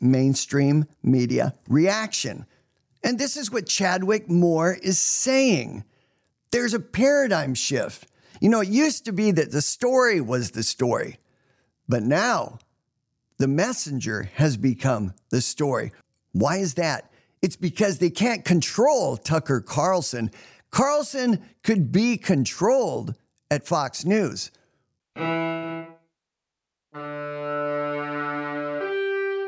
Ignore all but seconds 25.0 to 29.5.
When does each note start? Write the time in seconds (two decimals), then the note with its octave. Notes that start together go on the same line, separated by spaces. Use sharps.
25.16 E3
26.94 D3
28.81 G4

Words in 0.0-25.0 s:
mainstream media reaction. And this is what Chadwick Moore is saying. There's a paradigm shift. You know, it used to be that the story was the story, but now the messenger has become the story. Why is that? It's because they can't control Tucker Carlson. Carlson could be controlled at Fox News,